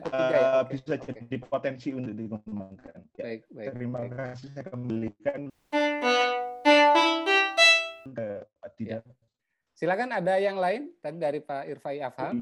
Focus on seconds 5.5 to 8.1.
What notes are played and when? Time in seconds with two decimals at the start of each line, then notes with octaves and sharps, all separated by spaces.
5.73 D4
6.03 B3
6.66 D4
6.95 E4
7.26 G4
7.58 E5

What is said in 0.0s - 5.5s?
ketiga ya. eh, Oke, bisa oke. jadi potensi untuk dikembangkan. Ya, Baik, baik, terima baik. kasih saya kembalikan